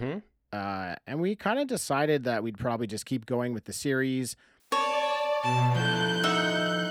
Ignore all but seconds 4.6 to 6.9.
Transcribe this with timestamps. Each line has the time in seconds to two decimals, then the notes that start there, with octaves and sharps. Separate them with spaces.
4.72 C#5 D5 A5
5.43 B2 A5
5.76 F3 E4 A4 F#6 G6
6.23 D#4 E5 F#5